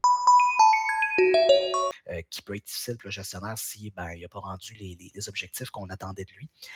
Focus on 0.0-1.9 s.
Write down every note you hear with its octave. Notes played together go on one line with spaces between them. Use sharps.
B5
B5
D#7
A5
C#7
G#6
D#7
F#4
E5
C#5
C#6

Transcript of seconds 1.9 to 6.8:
euh, qui peut être difficile pour le gestionnaire si ben, il n'a pas rendu les, les, objectifs qu'on attendait de lui.